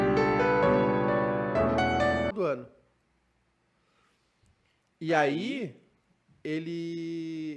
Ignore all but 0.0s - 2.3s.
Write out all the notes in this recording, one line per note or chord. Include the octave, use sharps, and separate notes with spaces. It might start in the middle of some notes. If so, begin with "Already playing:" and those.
Already playing: C#2 B2 G3 D4 G4
A4
B4
C#2 B2 G3 D4 C#5
D5
E1 E2 B2 A3 C#4 E5
F#5
D5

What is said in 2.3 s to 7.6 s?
do ano. E aí, ele.